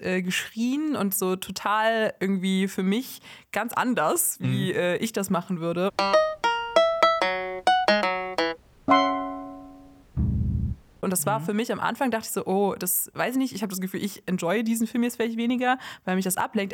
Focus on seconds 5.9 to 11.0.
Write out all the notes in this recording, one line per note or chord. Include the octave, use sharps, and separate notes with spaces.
G3
D#5
A#4
E5
E5
F#3
F#5
G#3
F#3
E3
C#4 E5 F#5 C6
D1 B1 F2 G#2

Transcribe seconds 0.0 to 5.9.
äh, geschrien und so total irgendwie für mich ganz anders, wie Mhm. äh, ich das machen würde.